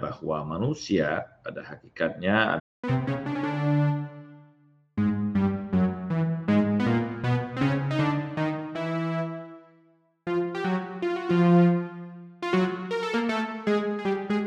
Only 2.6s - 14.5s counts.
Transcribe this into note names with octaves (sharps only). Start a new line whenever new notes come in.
B3
C3 C4
C#3 C#4
D4
C#4
D3 D4
G#2 G#3
G2 G3
F#2 F#3
E3
G#2 G#3
B3
A#2 A#3
B2 B3
C4
C#3 C#4
D#4
D3 D4
D#3 D#4
E3 E4
F3 F4
G4
F#3 F#4
F4
F#4
F3 F4
F4
F#3 F#4
A#4
A4
A#3 A#4
A3 A4
G#3 G#4
G#4
G3 G4
G#3 G#4